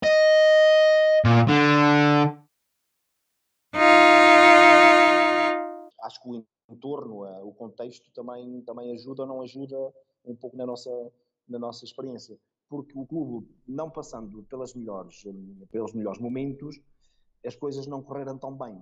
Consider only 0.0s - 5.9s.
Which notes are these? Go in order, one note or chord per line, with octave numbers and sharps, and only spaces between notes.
D#5
A#2
D3
D#4 F4